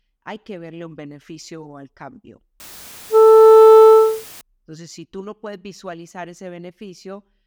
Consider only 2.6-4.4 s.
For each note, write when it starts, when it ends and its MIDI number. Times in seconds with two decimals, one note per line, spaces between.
3.12 4.17 69